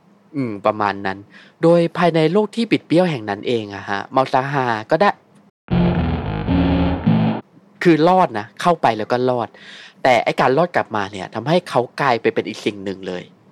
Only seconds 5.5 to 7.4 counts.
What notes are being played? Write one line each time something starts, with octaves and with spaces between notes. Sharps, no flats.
F1 B1 F3
B1 E2
G#1
D#1 F2 C#4
A#2 E3 A3